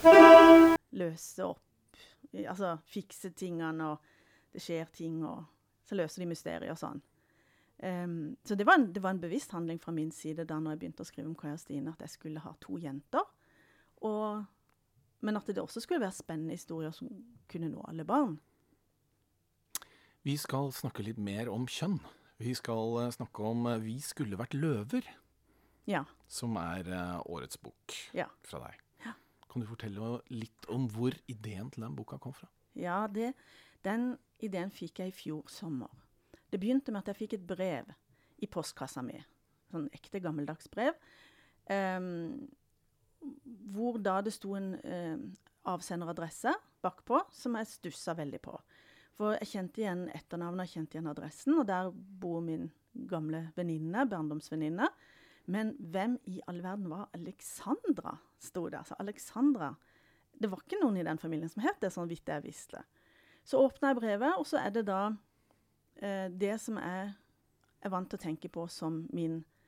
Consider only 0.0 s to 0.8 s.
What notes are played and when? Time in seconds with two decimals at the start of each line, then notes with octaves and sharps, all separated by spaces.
0.04 E4
0.12 G4
0.20 E4